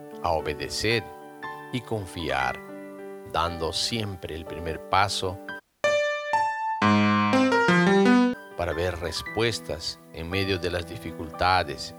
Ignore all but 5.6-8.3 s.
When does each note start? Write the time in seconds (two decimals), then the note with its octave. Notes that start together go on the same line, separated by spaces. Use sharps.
5.84 D5
6.33 A5
6.82 G#2
7.33 C4
7.52 A#4
7.68 F3
7.86 G3
8.05 B3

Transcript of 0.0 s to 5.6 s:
a obedecer y confiar, dando siempre el primer paso